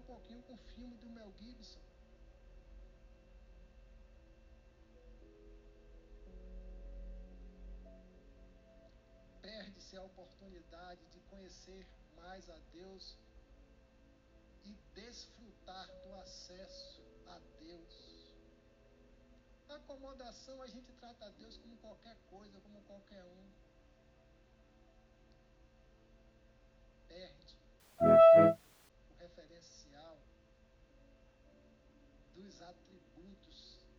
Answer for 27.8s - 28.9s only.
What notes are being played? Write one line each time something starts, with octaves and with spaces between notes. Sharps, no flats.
E2 B2 G#3 E5
G#2 E3 G#3